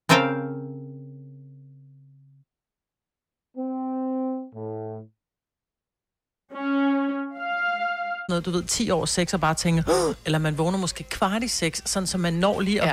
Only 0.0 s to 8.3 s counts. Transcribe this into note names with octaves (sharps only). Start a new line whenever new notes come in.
C#3 C4 A4 A#4 F5 G5
C4
A2
C#4
F5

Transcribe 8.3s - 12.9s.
noget, du ved, 10 over 6 og bare tænker, "Åh!" eller man vågner måske kvart i 6, sådan så man når lige at Ja.